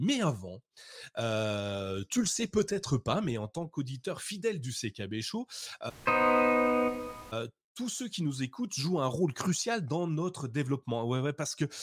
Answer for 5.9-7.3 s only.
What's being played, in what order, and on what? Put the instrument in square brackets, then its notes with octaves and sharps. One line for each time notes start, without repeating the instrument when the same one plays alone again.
[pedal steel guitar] B3 D#4 C5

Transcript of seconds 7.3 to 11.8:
tous ceux qui nous écoutent jouent un rôle crucial dans notre développement. Ouais, ouais, parce que